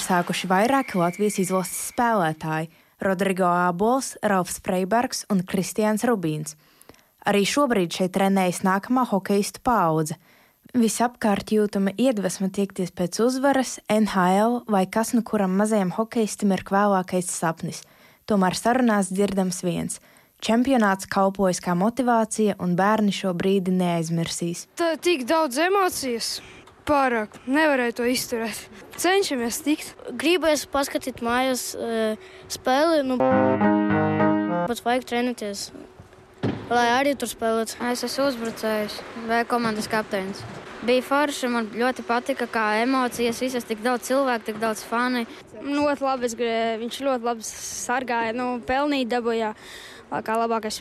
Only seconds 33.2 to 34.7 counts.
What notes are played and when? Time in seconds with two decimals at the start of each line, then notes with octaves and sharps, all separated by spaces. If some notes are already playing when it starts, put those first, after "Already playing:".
Already playing: C3
33.31 G#2
33.61 G#3 D#4
33.90 G#2 D#3
34.19 G#3 D#4
34.48 F3